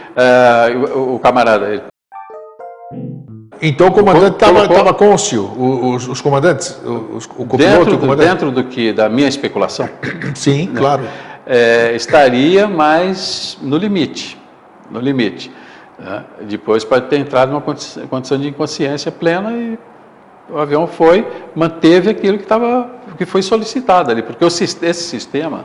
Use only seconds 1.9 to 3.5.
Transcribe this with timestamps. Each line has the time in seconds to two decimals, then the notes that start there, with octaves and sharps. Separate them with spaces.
2.12 G5 A5 D6
2.30 A4 D#5
2.59 A#4 C5 F5
2.91 C3 D#3 F3 A3 B3 C4
3.28 A2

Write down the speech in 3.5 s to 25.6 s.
Então o comandante estava cônscio, os, os, comandantes, os, o copiloto dentro, o comandante? Dentro do que, da minha especulação. Sim, né? claro. É, estaria mais no limite, no limite. Né? Depois pode ter entrado numa condição de inconsciência plena e o avião foi, manteve aquilo que, estava, que foi solicitado ali, porque esse sistema